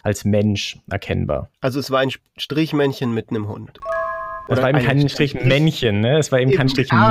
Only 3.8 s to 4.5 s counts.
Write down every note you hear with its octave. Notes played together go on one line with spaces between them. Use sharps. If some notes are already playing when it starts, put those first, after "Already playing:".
E5 C6 C#6 D#6 G#6